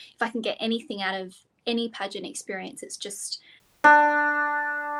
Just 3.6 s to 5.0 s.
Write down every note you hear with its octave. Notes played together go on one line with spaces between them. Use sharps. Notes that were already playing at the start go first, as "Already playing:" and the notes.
D4